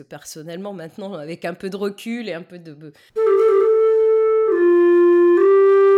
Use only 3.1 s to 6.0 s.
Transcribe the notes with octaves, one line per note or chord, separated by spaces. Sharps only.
A4
G4
A4
G4
A4
G4
F4
G4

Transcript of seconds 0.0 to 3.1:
personnellement, maintenant, avec un peu de recul et un peu, de,